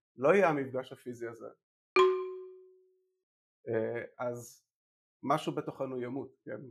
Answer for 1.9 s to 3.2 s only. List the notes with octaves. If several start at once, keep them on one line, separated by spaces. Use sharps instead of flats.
F#4 C6